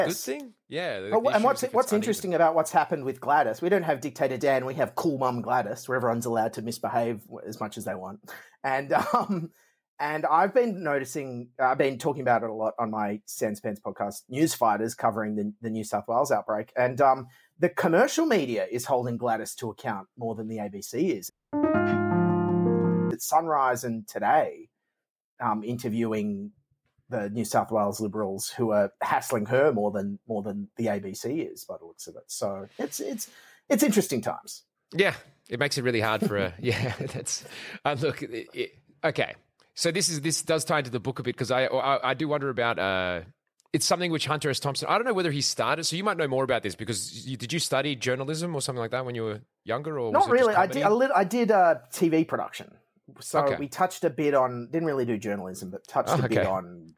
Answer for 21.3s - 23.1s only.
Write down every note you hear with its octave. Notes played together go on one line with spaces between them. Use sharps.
D4
D#4
G#2 F4
G#2
F3
F3
F3
A#3
F3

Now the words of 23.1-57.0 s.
It's Sunrise and Today um, interviewing the New South Wales Liberals who are hassling her more than more than the ABC is by the looks of it. So it's it's it's interesting times. Yeah, it makes it really hard for a yeah. That's uh, look it, it, okay. So this is this does tie into the book a bit because I, I, I do wonder about uh it's something which Hunter S. Thompson. I don't know whether he started. So you might know more about this because you, did you study journalism or something like that when you were younger, or not really? I did. A little, I did uh, TV production. So okay. we touched a bit on, didn't really do journalism, but touched oh, a bit on